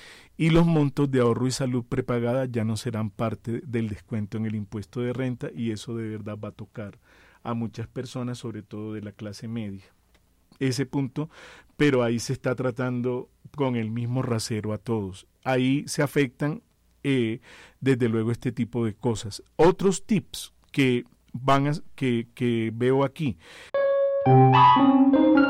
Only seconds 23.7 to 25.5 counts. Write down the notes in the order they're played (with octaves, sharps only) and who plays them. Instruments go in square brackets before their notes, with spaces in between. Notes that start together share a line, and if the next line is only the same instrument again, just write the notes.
[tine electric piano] C#5
C3 G5
G#5 A5 B5 C#6 D#6
C4 C#4
D#4 C5
C#4 F6